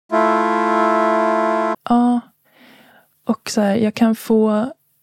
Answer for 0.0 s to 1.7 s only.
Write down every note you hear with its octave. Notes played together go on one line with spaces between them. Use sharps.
A3 E4 F4